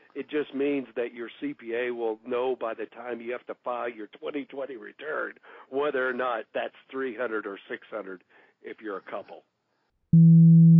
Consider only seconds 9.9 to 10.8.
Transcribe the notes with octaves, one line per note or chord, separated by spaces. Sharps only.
E3